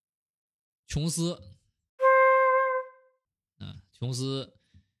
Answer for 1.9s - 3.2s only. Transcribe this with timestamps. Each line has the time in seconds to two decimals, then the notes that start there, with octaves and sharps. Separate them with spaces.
2.01 C5